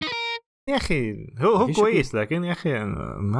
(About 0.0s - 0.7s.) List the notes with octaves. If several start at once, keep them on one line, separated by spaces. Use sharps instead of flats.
D#4
B4
A#4